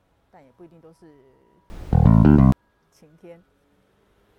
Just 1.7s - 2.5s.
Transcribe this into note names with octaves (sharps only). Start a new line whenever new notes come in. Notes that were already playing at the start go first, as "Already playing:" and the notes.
D#1
A1
D2
C2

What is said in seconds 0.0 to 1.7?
但也不一定都是